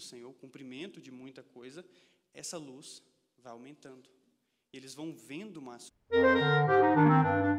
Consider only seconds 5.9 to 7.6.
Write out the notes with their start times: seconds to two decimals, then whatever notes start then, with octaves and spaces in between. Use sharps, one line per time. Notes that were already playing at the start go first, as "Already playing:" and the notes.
6.12 F2 A#4
6.23 C5
6.35 A#4
6.41 D3
6.68 G#2 G4
6.81 D#4
6.96 D#3 D4
7.05 A#3
7.09 C4
7.23 G2 D4
7.42 D4